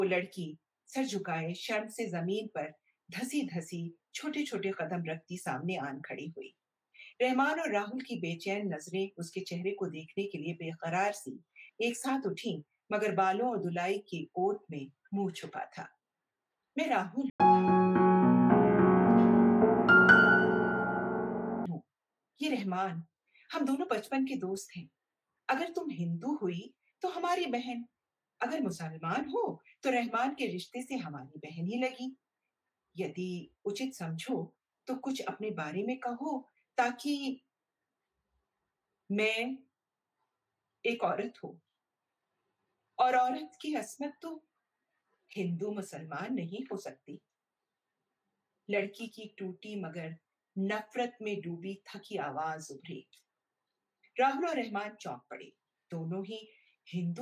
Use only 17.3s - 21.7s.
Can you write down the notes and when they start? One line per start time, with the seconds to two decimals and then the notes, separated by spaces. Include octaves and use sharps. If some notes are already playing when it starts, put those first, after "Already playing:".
17.40 F#3 G#5
17.68 F#3
17.95 F#3
18.22 B2
18.50 C#2
18.79 F#3
19.05 A#2
19.33 A#2
19.61 B1
19.89 F#3 F6
20.09 F#6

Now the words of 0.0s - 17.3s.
लड़की सर झुकाए शर्म से ज़मीन पर धसी धसी छोटे छोटे कदम रखती सामने आन खड़ी हुई। रहमान और राहुल की बेचैन नज़रें उसके चेहरे को देखने के लिए बेकरार सी, एक साथ उठी मगर बालों और दुलाई की ओट में मुँह छुपा था। मैं राहुल